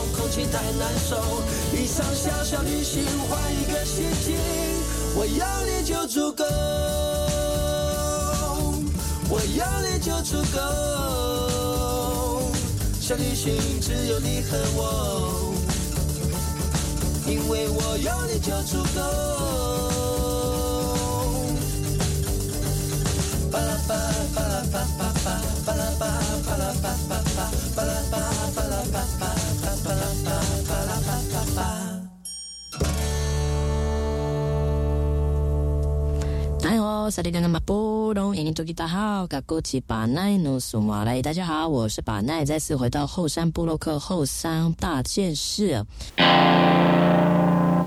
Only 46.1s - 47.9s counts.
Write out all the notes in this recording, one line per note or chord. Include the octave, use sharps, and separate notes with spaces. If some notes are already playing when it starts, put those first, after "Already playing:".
F2 D3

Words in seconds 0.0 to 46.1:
空气太难受，一场小小旅行换一个心情，我有你就足够。我有你就足够，小旅行只有你和我，因为我。有你就足够。巴拉巴萨利马波隆，印尼多吉达好，嘎古奇巴奈努苏马来，大家好，我是巴奈，再次回到后山布洛克后山大件事。